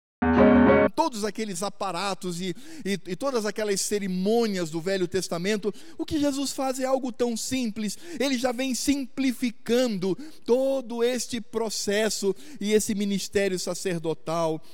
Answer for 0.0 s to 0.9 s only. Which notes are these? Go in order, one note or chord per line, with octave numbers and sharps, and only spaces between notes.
E2
B2 G#3 C#4
E2
B2 G#3 C#4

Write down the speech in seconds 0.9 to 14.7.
todos aqueles aparatos e, e, e, todas aquelas cerimônias do Velho Testamento. O que Jesus faz é algo tão simples, ele já vem simplificando todo este processo e esse ministério sacerdotal